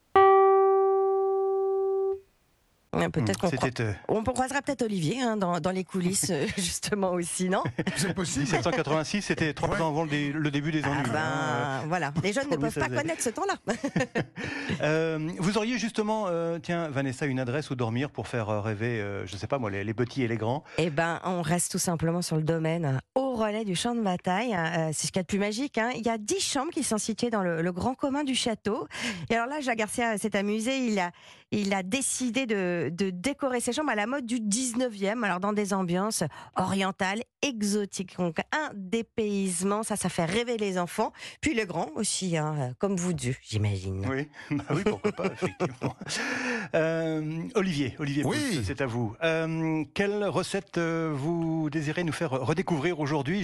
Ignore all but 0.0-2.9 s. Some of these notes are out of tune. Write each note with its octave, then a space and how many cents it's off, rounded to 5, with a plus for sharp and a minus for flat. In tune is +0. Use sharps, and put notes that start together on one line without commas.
G4 -20